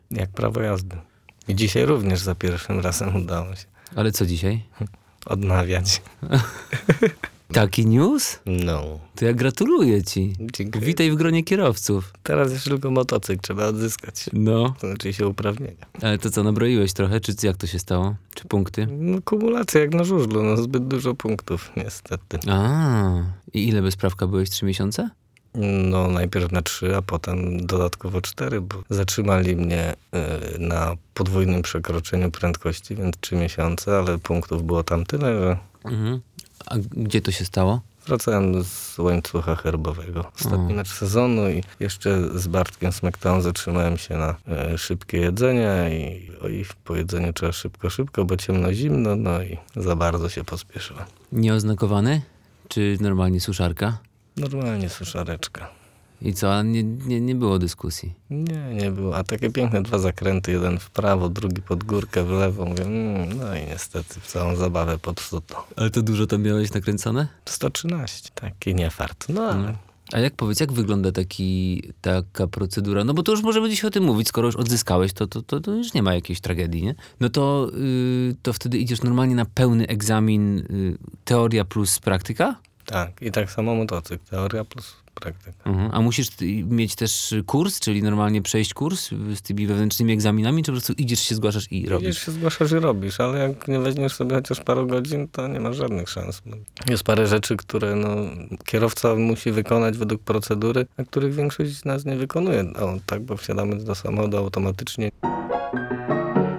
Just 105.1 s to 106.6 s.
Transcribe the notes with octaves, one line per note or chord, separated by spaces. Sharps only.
G1 E2 A#5
B4 C#5 F5 G#5
B2 G6
B2
A#2 D3 F3 D#5 C#6 A#6
F#2 D3 F#3 A#4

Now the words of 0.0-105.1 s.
jak prawo jazdy. I dzisiaj również za pierwszym razem udało się Ale co dzisiaj? odnawiać. Taki news? No. To ja gratuluję ci. Dziękuję. Witaj w gronie kierowców. Teraz jeszcze tylko motocykl trzeba odzyskać. No, To znaczy się uprawnienia. ale to co, nabroiłeś trochę, czy jak to się stało? Czy punkty? No, kumulacja jak na żużlu, no zbyt dużo punktów niestety. A, i ile bez prawka byłeś? Trzy miesiące? No najpierw na trzy, a potem dodatkowo cztery, bo zatrzymali mnie y, na podwójnym przekroczeniu prędkości, więc trzy miesiące, ale punktów było tam tyle, że Mhm. A gdzie to się stało? wracałem z łańcucha herbowego. Ostatni mecz sezonu i jeszcze z Bartkiem Smektą zatrzymałem się na e, szybkie jedzenie i, o, i po jedzeniu trzeba szybko, szybko, bo ciemno, zimno, no i za bardzo się pospieszyłem. Nieoznakowany? Czy normalnie suszarka? Normalnie suszareczka. I co, a nie, nie, nie było dyskusji? Nie, nie było. A takie piękne dwa zakręty, jeden w prawo, drugi pod górkę w lewo. Mówię, mm, no i niestety całą zabawę popsuto. Ale to dużo tam miałeś nakręcone? 113, taki niefart. No ale Mm. A jak powiedz, jak wygląda taki, taka procedura? No bo to już możemy dzisiaj o tym mówić, skoro już odzyskałeś, to, to, to, to już nie ma jakiejś tragedii, nie? No to, yy, to wtedy idziesz normalnie na pełny egzamin, yy, teoria plus praktyka? Tak. I tak samo motocykl. Teoria plus praktyka. Mhm. A musisz mieć też kurs, czyli normalnie przejść kurs z tymi wewnętrznymi egzaminami, czy po prostu idziesz się, zgłaszasz i robisz? Idziesz się zgłaszasz i robisz, ale jak nie weźmiesz sobie chociaż paru godzin, to nie ma żadnych szans. No. Jest parę rzeczy, które no, kierowca musi wykonać według procedury, a których większość z nas nie wykonuje. O, tak, bo wsiadamy do samochodu automatycznie,